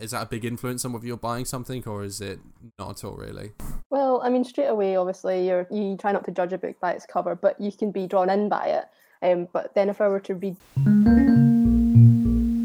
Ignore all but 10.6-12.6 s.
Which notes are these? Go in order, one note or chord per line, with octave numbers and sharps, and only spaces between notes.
C#3
G#3
C#2 A#3
C#4
A#3
C#3
A#1
A#2
A#1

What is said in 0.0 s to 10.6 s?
is that a big influence on whether you're buying something or is it not at all really? Well i mean straight away obviously you're you try not to judge a book by its cover but you can be drawn in by it. Um, but then if i were to read